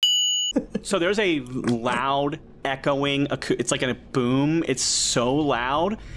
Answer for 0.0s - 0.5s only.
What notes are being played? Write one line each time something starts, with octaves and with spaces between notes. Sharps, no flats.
F#7